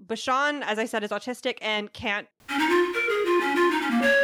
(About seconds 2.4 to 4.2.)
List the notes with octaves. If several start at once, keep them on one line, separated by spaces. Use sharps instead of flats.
C#4
D#4
F4
A#4
G#4
F4
C#4
F4
D#4
C#4
A#3
C#5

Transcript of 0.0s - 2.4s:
Bashan, as I said, is autistic and can't